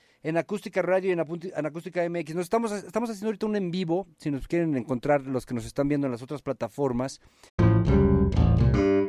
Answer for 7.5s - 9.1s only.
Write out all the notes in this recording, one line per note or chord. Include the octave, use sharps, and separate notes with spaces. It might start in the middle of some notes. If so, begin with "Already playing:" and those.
A1 A2 F3
F1 C#2 F#2 G3
D#1 A1
C2 A#2
G2